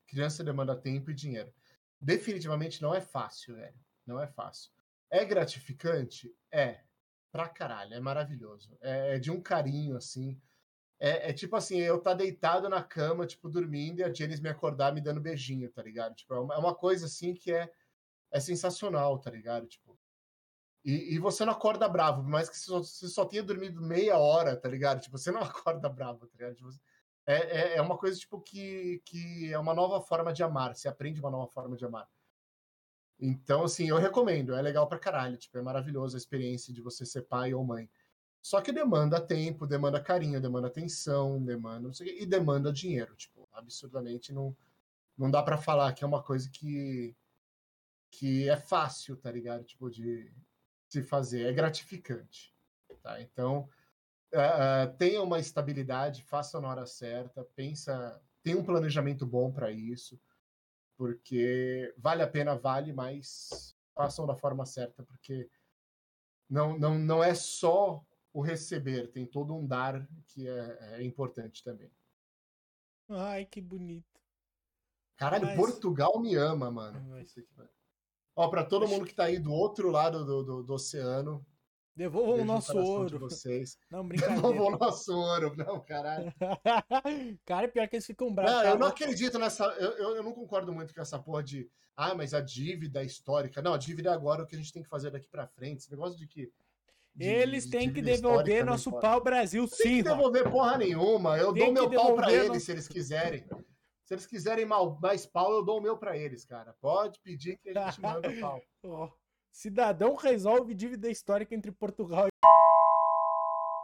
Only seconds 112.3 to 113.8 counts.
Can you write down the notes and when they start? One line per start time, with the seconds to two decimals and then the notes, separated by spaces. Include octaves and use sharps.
112.43 E5 G#5 B5 C6